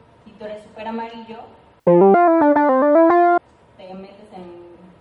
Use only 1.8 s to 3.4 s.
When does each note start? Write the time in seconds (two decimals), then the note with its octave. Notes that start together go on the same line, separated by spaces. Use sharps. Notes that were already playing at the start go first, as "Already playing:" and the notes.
1.87 F3
2.01 G3
2.14 F4
2.28 E4
2.41 D4
2.56 D4
2.69 C4
2.82 D4
2.95 E4
3.10 F4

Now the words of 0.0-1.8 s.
y tú eres súper amarillo,